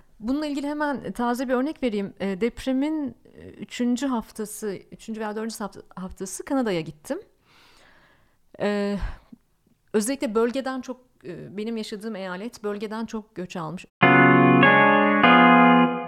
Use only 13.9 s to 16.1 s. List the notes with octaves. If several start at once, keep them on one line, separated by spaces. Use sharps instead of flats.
C#3 F#3 B3 F4
G#3 D4 G#4 C#5
F3 B3 F4 G#4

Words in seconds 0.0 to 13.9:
Bununla ilgili hemen taze bir örnek vereyim. E, depremin üçüncü haftası, üçüncü veya dördüncü haftası Kanada'ya gittim. Ee, özellikle bölgeden çok, e, benim yaşadığım eyalet bölgeden çok göç almış.